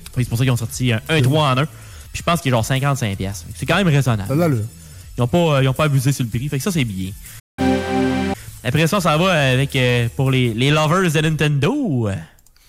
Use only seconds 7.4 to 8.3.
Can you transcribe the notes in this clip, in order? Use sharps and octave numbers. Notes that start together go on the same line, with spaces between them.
F2 C3 G3 C4 G5